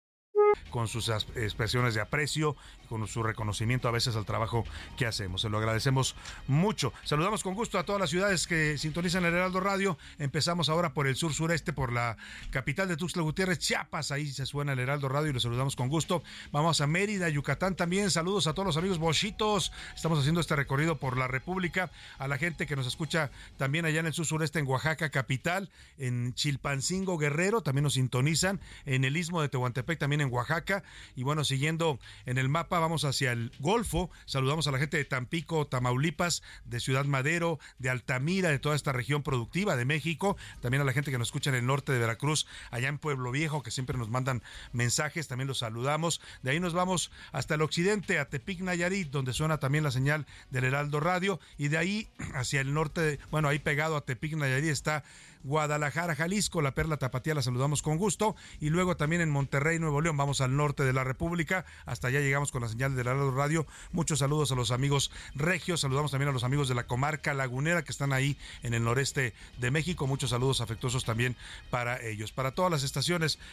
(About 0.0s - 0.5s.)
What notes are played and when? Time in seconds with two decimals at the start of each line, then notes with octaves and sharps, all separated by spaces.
0.35 G#4